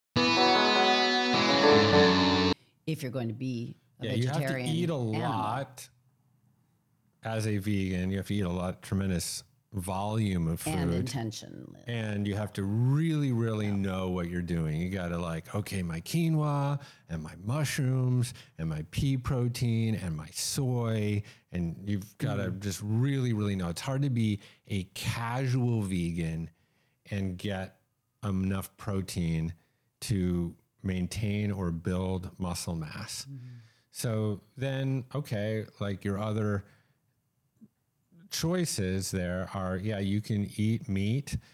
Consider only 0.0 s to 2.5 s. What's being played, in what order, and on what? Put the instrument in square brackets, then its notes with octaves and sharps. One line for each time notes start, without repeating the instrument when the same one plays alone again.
[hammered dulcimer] E3 [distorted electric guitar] B3
[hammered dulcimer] F#3
G#3
F#3
[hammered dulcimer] E3 [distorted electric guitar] G#3
[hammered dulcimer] C#3 [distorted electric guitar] F#3
[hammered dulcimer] D3
[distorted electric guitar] G#2
[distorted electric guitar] F#2 [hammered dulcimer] D3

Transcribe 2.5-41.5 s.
if you're going to be a Yeah, you have to eat a animal. lot as a vegan. You have to eat a lot, tremendous volume of food. and intention. and you have to really really know what you're doing. You got to like okay my quinoa and my mushrooms and my pea protein and my soy. And you've got to mm-hmm. just really really know. It's hard to be a casual vegan and get enough protein to maintain or build muscle mass. Mm-hmm. So then okay like your other choices there are yeah you can eat meat